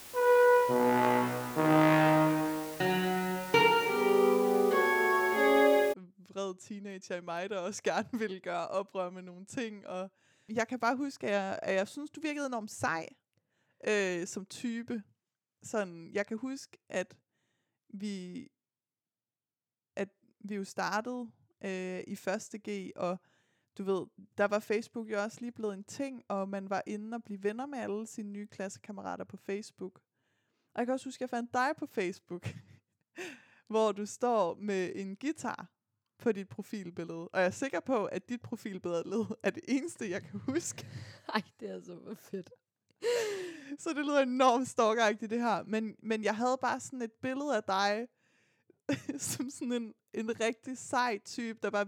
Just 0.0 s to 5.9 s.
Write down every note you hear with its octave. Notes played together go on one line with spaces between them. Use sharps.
B4
B2
D#3
F#3
A#4
G3 B3 G4 G#4
A3 F#4 C#5
C#4 G#4 C#5 D5